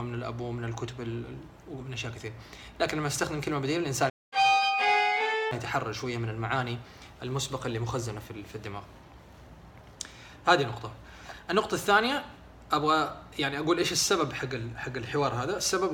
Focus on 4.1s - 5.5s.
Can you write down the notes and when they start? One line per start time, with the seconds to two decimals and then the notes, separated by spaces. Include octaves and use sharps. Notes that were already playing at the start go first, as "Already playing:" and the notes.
4.32 G5 D#6
4.78 G#4 F#5
5.18 A4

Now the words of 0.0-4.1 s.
ومن الأب ومن الكتب ال- ومن أشياء كثير. لكن لما استخدم كلمة بديله الإنسان